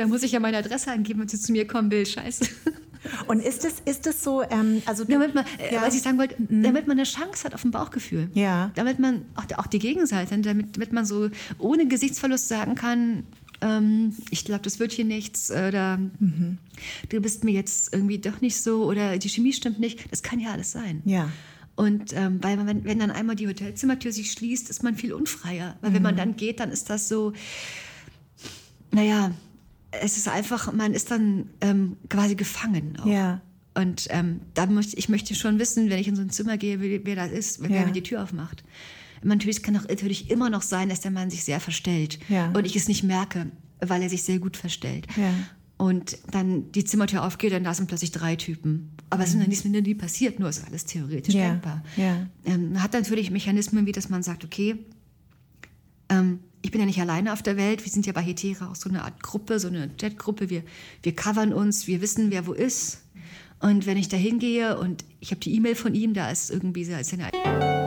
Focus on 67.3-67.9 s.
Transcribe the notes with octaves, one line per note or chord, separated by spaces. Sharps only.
F#4
F#2 D3 A3 C4 G4
F#5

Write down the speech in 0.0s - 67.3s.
da muss ich ja meine Adresse angeben, wenn sie zu mir kommen will. Scheiße. Und ist es, ist es so, ähm, also Damit man, äh, Ja. Mhm. was ich sagen wollte, damit man eine Chance hat auf ein Bauchgefühl. Ja. Damit man, auch, auch die Gegenseite, damit, damit man so ohne Gesichtsverlust sagen kann, ähm, ich glaube, das wird hier nichts oder Mhm. du bist mir jetzt irgendwie doch nicht so oder die Chemie stimmt nicht. Das kann ja alles sein. Ja. Und ähm, weil man, wenn, wenn dann einmal die Hotelzimmertür sich schließt, ist man viel unfreier. Weil wenn man dann geht, dann ist das so, naja, es ist einfach, man ist dann ähm, quasi gefangen. Auch. Ja. Und ähm, da möchte ich möchte schon wissen, wenn ich in so ein Zimmer gehe, wer, wer das ist, wer Ja. mir die Tür aufmacht. Natürlich kann auch natürlich immer noch sein, dass der Mann sich sehr verstellt Ja. und ich es nicht merke, weil er sich sehr gut verstellt. Ja. Und dann die Zimmertür aufgeht, dann da sind plötzlich drei Typen. Aber es ist noch nie, nie, nie passiert, nur ist alles theoretisch Mhm. Denkbar. Ähm, man hat natürlich Mechanismen, wie dass man sagt, okay, ich bin ja nicht alleine auf der Welt, wir sind ja bei Hetera auch so eine Art Gruppe, so eine Chatgruppe, wir, wir covern uns, wir wissen, wer wo ist. Und wenn ich da hingehe und ich habe die E-Mail von ihm, da ist irgendwie da ist seine